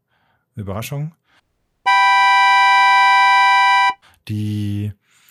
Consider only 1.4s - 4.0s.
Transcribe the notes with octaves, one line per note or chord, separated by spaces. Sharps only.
G5 B5